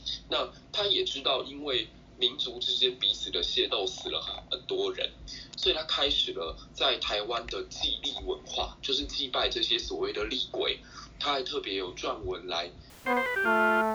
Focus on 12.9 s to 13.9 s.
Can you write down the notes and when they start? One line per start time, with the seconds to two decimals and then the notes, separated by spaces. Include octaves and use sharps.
13.06 B3 C5
13.17 C5
13.26 B4
13.36 G4
13.45 A3 F4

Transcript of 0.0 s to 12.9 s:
那他也知道因为民族之间彼此的械斗死了很很多人，所以他开始了在台湾的祭立文化，就是祭拜这些所谓的厉鬼，他还特别有撰文来。